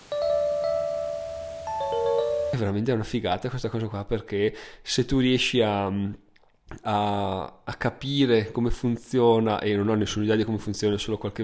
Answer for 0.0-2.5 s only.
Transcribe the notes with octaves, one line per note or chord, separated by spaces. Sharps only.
D5
E5
D5
E5
A5
C#5
A#4
C#5
D5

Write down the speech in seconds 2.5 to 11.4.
è veramente una figata questa cosa qua, perché se tu riesci a a, a, capire come funziona e non ho nessuna idea di come funziona, solo qualche